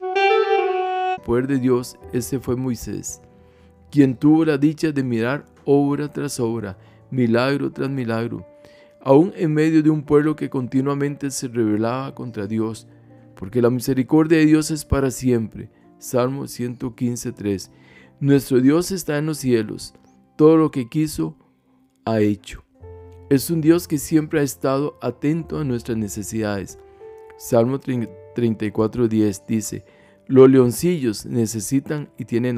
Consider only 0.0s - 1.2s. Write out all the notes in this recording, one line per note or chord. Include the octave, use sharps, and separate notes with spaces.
F#4
G4
A4
G4
F#4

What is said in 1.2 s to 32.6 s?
poder de Dios, ese fue Moisés, quien tuvo la dicha de mirar obra tras obra, milagro tras milagro, aún en medio de un pueblo que continuamente se rebelaba contra Dios, porque la misericordia de Dios es para siempre. Salmo 115.3. Nuestro Dios está en los cielos, todo lo que quiso ha hecho. Es un Dios que siempre ha estado atento a nuestras necesidades. Salmo 34.10 dice, los leoncillos necesitan y tienen